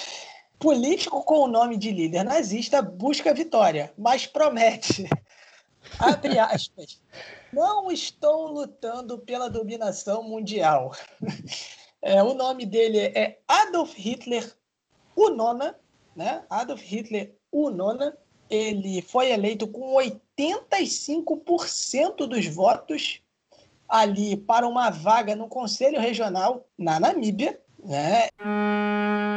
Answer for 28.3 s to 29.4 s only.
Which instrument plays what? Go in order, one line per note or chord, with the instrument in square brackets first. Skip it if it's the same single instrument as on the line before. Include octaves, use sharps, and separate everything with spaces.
[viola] G#3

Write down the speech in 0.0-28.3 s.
Político com o nome de líder nazista busca vitória, mas promete. Abre aspas. Não estou lutando pela dominação mundial. É, o nome dele é Adolf Hitler Unona, né? Adolf Hitler Unona. Ele foi eleito com 85% dos votos ali para uma vaga no Conselho Regional na Namíbia. Né?